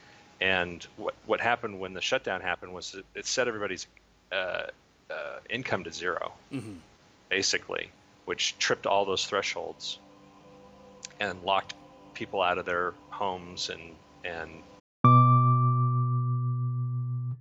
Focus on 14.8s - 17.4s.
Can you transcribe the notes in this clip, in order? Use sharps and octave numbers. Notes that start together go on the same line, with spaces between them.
B2 D6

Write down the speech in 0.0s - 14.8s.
And what what happened when the shutdown happened was it, it set everybody's uh, uh, income to 0 mm-hmm. basically, which tripped all those thresholds and locked people out of their homes and and